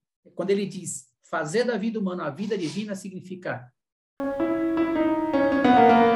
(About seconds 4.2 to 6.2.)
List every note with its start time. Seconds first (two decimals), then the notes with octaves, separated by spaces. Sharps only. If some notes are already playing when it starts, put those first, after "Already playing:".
Already playing: C#4
4.40 E4
4.77 E4
4.95 D#4
5.33 C#4
5.52 C#4
5.64 B3
5.77 A#3
5.89 A#3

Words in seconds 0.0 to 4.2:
Quando ele diz fazer da vida humana a vida divina, significa